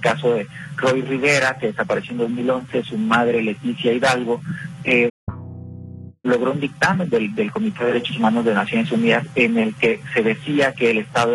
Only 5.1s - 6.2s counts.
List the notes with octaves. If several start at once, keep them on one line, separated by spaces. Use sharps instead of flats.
F#2 B2 D#3 E3